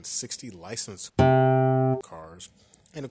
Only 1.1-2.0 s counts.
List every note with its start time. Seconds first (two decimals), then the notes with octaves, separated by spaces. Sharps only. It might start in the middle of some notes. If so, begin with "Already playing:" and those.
1.19 C3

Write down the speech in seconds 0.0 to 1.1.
60 licensed